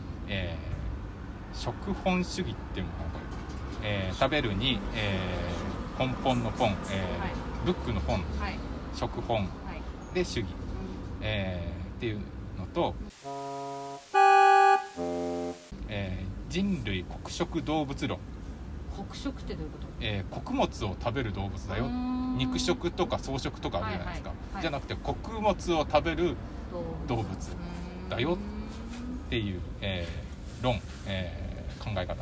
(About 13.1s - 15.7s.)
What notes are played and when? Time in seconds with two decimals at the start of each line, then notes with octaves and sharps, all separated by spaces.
13.23 C#3
14.14 G4 G#5 F#6
14.97 F2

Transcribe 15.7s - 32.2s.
えー人類黒色動物論、ん黒色ってどういうこと？えー穀物を食べる動物だようん肉食とか草食とかあるじゃないですか、はいはい。はい。じゃなくて穀物を食べる動物うんだよっていう、えー論、えー考え方。